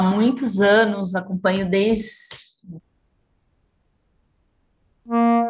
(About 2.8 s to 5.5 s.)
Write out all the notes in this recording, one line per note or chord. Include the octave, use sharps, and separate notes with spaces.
A#3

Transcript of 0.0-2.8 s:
muitos anos, acompanho desde